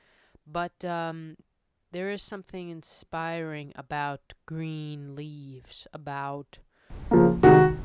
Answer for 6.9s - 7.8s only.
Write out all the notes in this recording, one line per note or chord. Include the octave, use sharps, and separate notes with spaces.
C#3 F3 A#3
C3 D#3 G#3 F#4